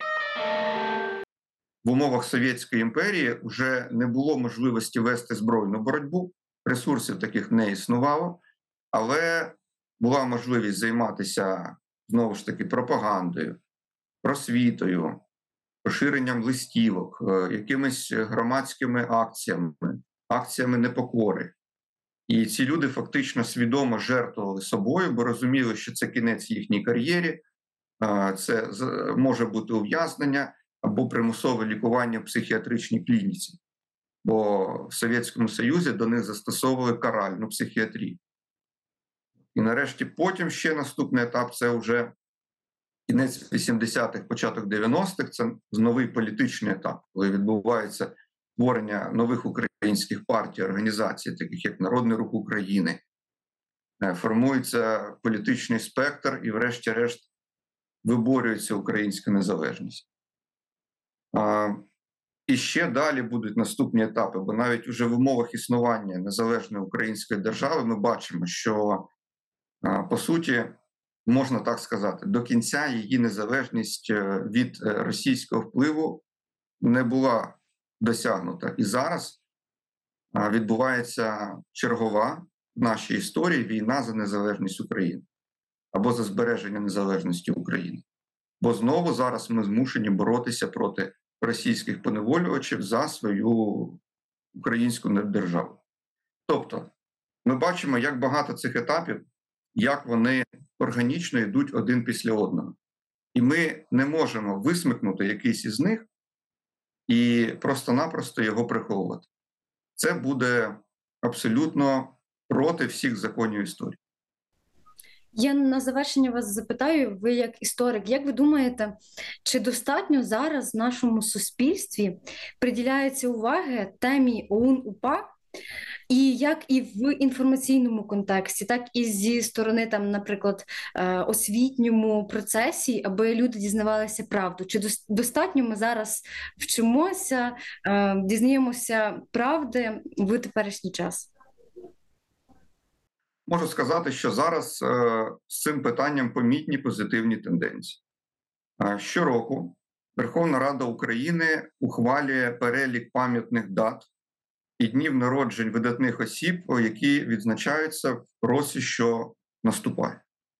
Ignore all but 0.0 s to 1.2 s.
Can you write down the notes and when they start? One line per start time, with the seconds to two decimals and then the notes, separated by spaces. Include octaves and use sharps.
0.01 D#5 E6
0.17 D5 D#5
0.36 A3 A#3 D#5
0.73 G4